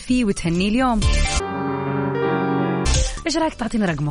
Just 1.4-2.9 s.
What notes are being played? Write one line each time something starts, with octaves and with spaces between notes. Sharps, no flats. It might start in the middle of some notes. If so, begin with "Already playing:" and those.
Already playing: F#2 G4
C#3 G3
F#2
C#3 G3
C#3
A#4
F#3 C#4 E4 G4
C#3
F#3 C#4 E4